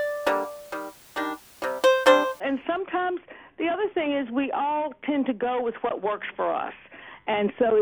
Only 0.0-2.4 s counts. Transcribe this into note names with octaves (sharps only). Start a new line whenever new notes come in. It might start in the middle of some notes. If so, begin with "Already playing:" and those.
Already playing: D5
D3 G3 A#3
D#3 G3
D#3 G3 D4
C3 G3
C5
C3 G3 D4 C5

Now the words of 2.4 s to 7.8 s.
And sometimes the other thing is we all tend to go with what works for us. And so